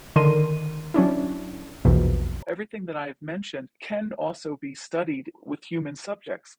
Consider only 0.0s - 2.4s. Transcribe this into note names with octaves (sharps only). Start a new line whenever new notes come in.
D3 D#3 A#4 C6 D#7
F#3 C#4 D4 E4
A#1 E2 B2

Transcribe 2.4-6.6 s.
Everything that I've mentioned can also be studied with human subjects.